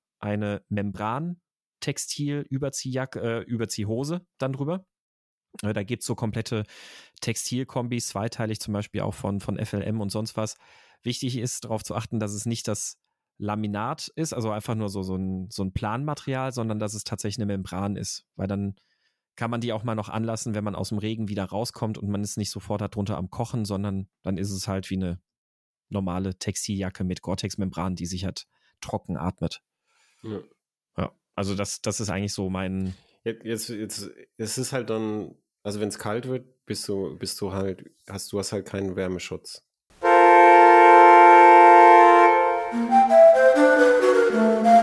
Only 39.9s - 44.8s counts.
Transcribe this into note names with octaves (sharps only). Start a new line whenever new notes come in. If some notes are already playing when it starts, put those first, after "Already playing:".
F4 A4 A#4 C5
A#3
G5
E5
C5
D4
B4
F#4
A#4
A3
F5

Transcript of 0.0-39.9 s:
eine Membran Textil Überziehjacke, äh, Überziehhose dann drüber. Äh, da gibt's so komplette Textilkombis, zweiteilig zum Beispiel auch von, von FLM und sonst was. Wichtig ist darauf zu achten, dass es nicht das Laminat ist, also einfach nur so, so, ein, so ein Planmaterial, sondern dass es tatsächlich eine Membran ist, weil dann kann man die auch mal noch anlassen, wenn man aus dem Regen wieder rauskommt und man ist nicht sofort darunter am Kochen, sondern dann ist es halt wie eine normale Textiljacke mit Gore-Tex-Membran, die sich halt trocken atmet. Ja. ja. Also das, das ist eigentlich so mein. Jetzt, jetzt, es ist halt dann, also wenn es kalt wird, bist du, bist du halt, hast du hast halt keinen Wärmeschutz.